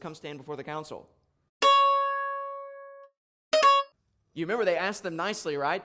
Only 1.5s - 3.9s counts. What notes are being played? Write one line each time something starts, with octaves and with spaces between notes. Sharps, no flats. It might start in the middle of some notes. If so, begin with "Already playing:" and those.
C#5
D#5
C#5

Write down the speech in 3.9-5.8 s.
You remember they asked them nicely, right?